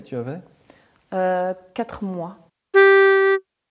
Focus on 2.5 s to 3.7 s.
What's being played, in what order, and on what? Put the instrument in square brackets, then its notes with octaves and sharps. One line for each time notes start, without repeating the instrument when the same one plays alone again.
[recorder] G4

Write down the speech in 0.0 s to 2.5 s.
que tu avais? Euh, quatre mois,